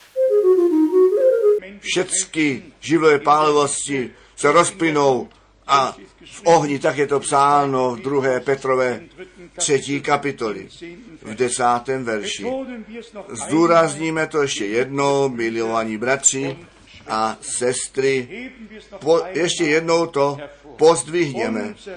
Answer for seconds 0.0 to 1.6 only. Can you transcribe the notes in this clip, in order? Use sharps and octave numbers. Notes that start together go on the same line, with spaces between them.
C5
G#4
F#4
F4
D#4
F#4
G#4
C#5
C5
A#4
G#4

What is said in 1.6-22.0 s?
všechny živlové pálivosti se rozplynou a v ohni, tak je to psáno v druhé Petrové třetí kapitoli, v desátém verši. Zdůrazníme to ještě jednou, milovaní bratři a sestry, po, ještě jednou to pozdvihněme.